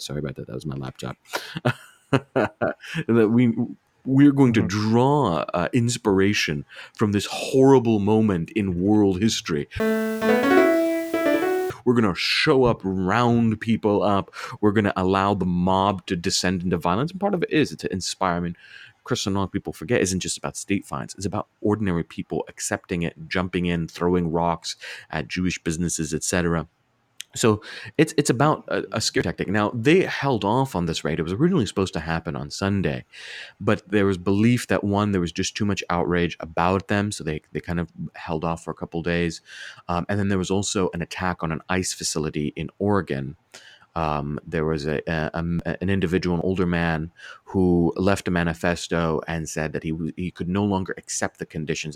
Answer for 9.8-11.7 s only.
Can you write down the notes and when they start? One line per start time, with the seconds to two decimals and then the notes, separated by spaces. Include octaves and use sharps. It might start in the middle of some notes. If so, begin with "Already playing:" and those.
Already playing: A3
10.22 A3
10.29 B3
10.43 C#4
10.50 F#4
10.57 E4
11.14 E4
11.26 D4
11.34 E4
11.42 F#4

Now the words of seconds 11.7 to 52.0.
We're going to show up, round people up. We're going to allow the mob to descend into violence. And part of it is to inspire. I mean, Kristallnacht people forget isn't just about state fines. It's about ordinary people accepting it, jumping in, throwing rocks at Jewish businesses, etc. So it's it's about a, a, scare tactic. Now they held off on this raid. It was originally supposed to happen on Sunday, but there was belief that one there was just too much outrage about them, so they they kind of held off for a couple days. Um, and then there was also an attack on an ICE facility in Oregon um, there was a, a, a, an individual, an older man, who left a manifesto and said that he he could no longer accept the conditions